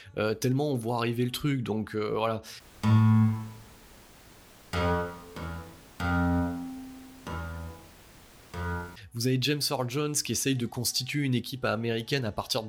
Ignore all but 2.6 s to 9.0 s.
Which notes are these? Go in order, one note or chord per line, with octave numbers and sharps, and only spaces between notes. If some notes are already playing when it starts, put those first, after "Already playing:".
A2
F2
E2
F2
E2
F2